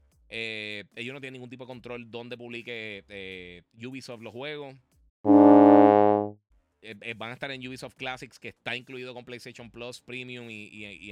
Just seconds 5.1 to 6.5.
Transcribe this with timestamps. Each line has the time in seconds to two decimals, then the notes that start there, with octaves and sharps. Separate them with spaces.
5.26 G#2 D4